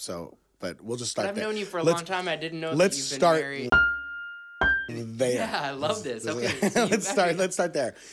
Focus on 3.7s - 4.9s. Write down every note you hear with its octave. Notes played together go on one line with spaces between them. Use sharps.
F6
G6